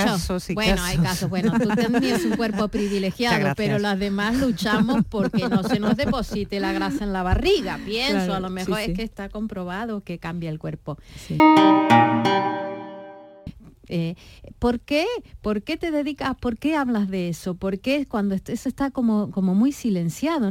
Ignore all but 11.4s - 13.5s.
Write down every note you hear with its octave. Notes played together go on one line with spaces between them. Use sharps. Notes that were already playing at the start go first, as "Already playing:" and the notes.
Already playing: D#4
G3
A#2
G3